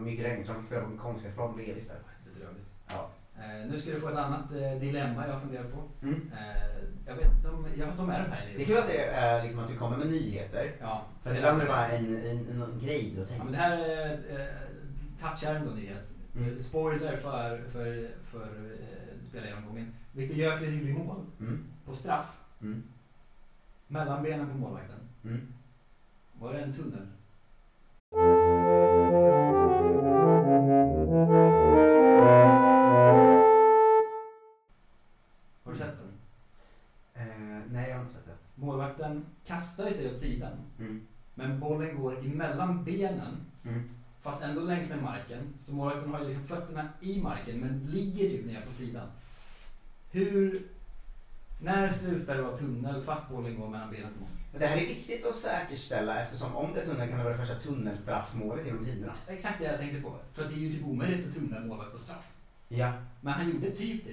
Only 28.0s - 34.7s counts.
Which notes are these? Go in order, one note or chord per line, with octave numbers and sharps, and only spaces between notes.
F2 A4
F2
F3
F2
F3
D3 A4
F2 G4
F#4
F2
G#4
C#3 G#4
G#4
G4
E3
A4
C#3
C#3
D#2
E3
E3 A4
D#2
D#4 A#4
C4
B2 B4
C4
C4
B2
C4 A4